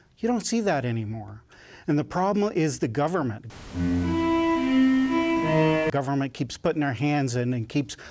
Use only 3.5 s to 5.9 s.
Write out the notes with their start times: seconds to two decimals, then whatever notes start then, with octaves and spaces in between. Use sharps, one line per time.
3.72 F2
4.05 E4
4.59 C4
5.08 E4
5.40 D#3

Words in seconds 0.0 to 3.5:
You don't see that anymore. And the problem is the government.